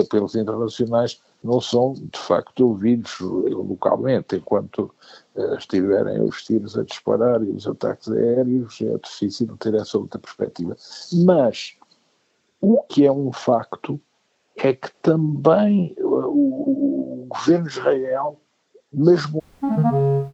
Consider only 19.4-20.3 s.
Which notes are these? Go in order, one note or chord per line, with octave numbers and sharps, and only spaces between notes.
C#4
A3
D#3
A#3
C#3